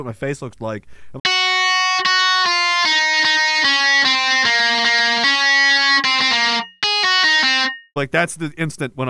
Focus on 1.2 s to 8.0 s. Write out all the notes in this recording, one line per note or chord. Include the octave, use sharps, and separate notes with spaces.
F#4
F#4
F4
D#4
D#4
C#4
C4
A#3
A#3
C#4
C4
C4
A#3
G#4
F#4
D#4
C4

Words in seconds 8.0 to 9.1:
like, that's the instant when